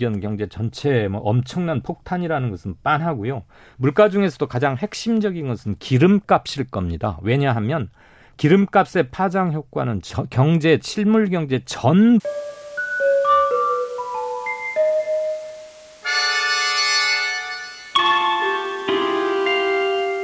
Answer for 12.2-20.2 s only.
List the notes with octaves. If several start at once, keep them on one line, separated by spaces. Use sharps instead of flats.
D5
F#6
C#5
D6
B4
B5
A5
C7
D#5
G#4 A4 D5 F#5
F4 A5 C#6
G4
E4 F4 G4 G#4
F5